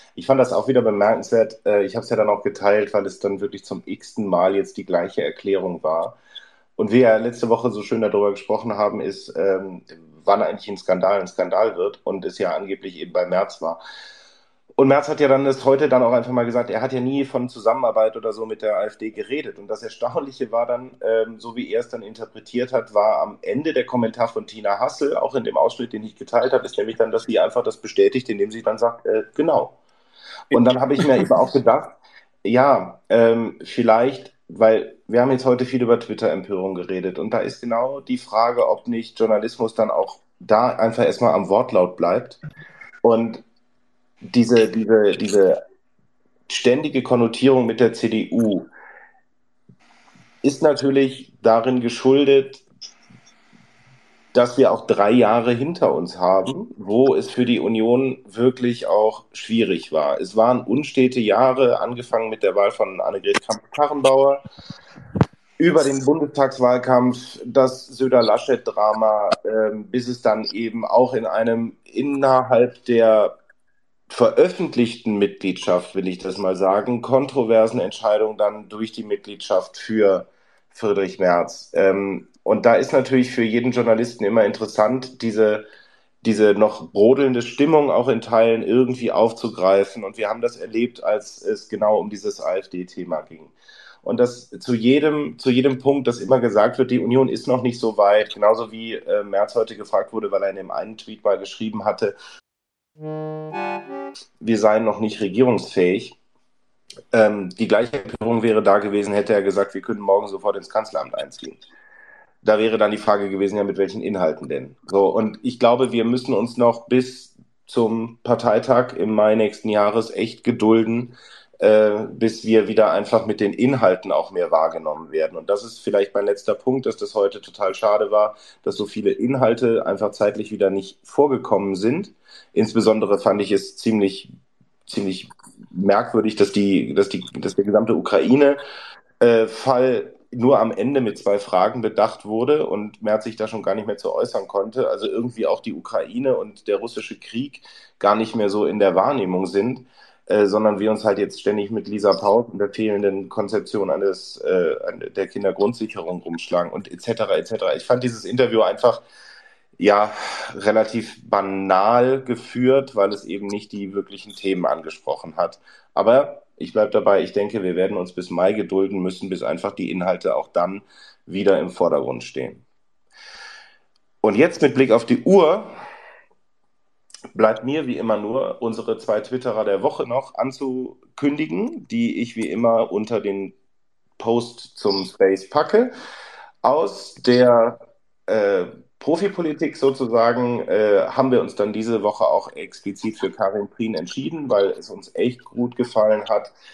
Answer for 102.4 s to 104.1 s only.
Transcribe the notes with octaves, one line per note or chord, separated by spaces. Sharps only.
D#3
G3 F4 G4 F#5 G#5 A5
C#4 G4